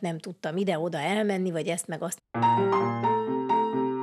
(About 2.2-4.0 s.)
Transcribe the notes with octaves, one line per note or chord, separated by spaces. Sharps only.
A#2
A#5
G3
C6
A#2
A3 A#5
C3
A3 A#5
C3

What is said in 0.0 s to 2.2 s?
nem tudtam ide-oda elmenni, vagy ezt meg azt